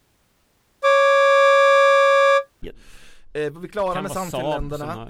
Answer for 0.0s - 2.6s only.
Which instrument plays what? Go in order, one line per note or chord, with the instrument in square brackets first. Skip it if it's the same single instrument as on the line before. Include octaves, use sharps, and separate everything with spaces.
[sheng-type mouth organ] C#5 D6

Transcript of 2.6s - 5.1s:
Ja. Eh, var vi klara Kan med Sannfinländarna?